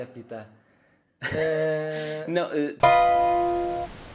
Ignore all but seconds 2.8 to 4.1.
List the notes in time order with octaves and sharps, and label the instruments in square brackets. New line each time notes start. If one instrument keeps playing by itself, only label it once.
[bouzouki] F4 B4 D#5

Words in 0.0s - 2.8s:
apitar. Não, eh,